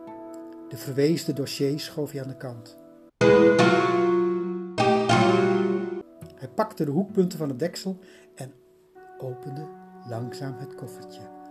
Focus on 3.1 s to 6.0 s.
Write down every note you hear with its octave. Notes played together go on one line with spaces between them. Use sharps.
E2 G#3 B4
F#3 F4 F#4
D#4 G4
F#3 G3 F4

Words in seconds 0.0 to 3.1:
De verweesde dossiers schoof hij aan de kant.